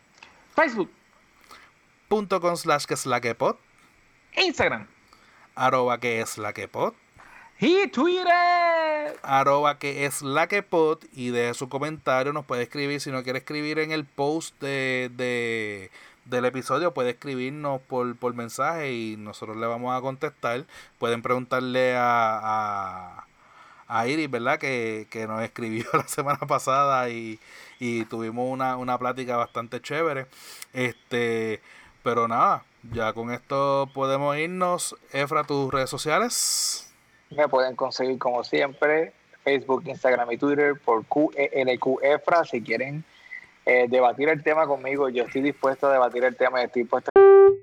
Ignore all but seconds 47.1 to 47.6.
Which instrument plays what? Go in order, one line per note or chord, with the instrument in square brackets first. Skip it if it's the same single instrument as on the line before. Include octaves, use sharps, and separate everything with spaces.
[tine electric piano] G4